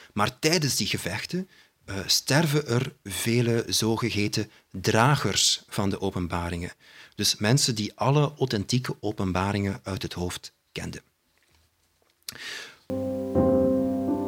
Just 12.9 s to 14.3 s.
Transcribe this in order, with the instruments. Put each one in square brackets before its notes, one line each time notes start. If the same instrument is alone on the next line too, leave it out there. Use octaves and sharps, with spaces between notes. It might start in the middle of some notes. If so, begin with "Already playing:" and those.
Already playing: [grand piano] G2 G3 C4
G2 G3 C4
D4